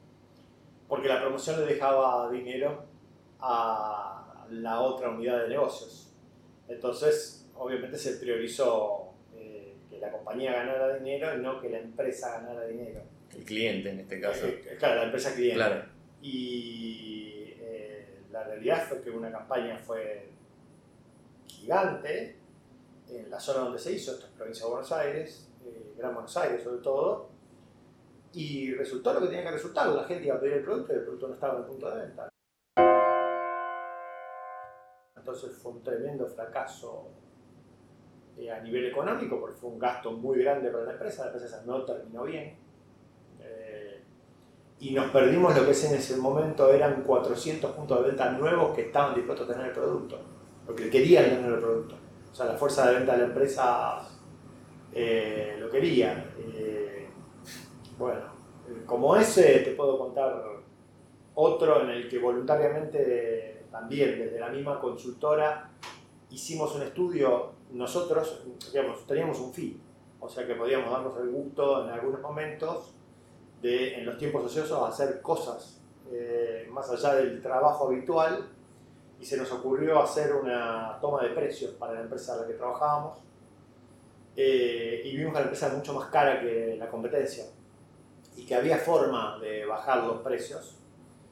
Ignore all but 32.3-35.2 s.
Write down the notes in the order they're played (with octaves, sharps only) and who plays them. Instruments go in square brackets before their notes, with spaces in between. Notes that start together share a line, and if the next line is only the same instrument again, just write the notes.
[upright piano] F4 C5 D#5 F#5